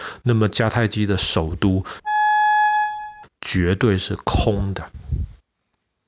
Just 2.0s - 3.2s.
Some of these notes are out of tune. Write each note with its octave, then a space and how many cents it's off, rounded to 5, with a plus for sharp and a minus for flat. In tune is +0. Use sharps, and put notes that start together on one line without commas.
G#5 +30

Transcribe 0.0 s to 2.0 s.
那么迦太基的首都